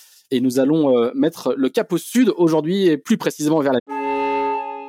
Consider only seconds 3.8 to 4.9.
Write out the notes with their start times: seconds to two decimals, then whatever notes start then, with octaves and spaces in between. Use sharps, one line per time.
3.90 C#4 G#4 A5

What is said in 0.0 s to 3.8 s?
Et nous allons euh, mettre le cap au sud aujourd'hui et plus précisément vers la